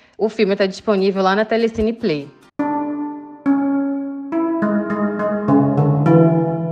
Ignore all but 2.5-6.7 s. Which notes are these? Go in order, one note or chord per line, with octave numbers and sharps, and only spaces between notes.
D4
C#4
E4
G#3
G#3
G#3
C#3
D3
E3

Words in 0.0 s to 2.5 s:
o filme está disponível lá na Telecine Play.